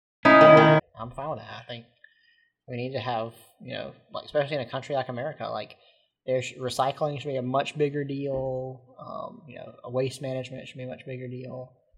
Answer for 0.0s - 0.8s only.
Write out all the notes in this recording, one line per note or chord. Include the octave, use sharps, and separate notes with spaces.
C#4 D#4 E4
D#3
C#4 E4
D#3